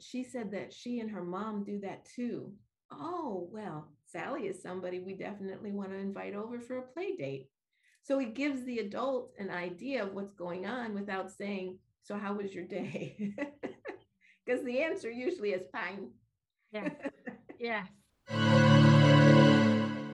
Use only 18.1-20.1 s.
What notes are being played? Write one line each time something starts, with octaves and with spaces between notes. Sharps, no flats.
A2 D3 C5 C#5 B5 F#6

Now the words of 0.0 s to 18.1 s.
She said that she and her mom do that too oh, well, Sally is somebody we definitely want to invite over for a play date. So it gives the adult an idea of what's going on without saying, so how was your day? Because the answer usually is fine. yeah. yes.